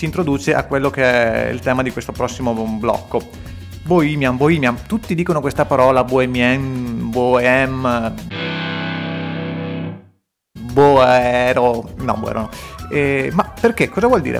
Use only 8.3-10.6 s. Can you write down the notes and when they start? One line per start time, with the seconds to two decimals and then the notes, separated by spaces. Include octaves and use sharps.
8.31 G2 E3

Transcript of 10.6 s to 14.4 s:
Boero, no Boero eh, ma perché? Cosa vuol dire